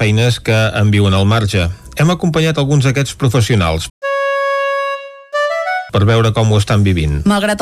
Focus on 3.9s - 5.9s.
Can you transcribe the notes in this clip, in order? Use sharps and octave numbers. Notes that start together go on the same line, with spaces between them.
C#5
D5
E5
F#5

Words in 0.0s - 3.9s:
feines que en viuen al marge. Hem acompanyat alguns d'aquests professionals